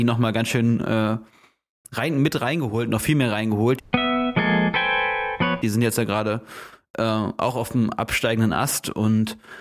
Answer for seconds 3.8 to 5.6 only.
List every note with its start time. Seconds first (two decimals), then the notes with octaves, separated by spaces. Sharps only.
3.94 B3 E5
4.36 F3 G#3 A#3 G#4 A4
4.74 A4 B4 C5 G5 G#5
5.40 F3 B3 B4 C#5